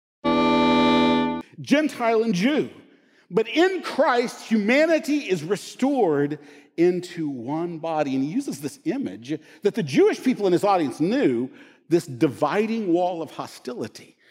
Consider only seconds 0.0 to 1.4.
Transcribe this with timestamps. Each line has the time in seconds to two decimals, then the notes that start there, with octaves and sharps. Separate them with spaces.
0.25 E2 D4